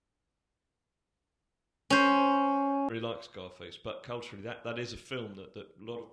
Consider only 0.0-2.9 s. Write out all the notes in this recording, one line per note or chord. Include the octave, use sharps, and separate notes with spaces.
C#4 C5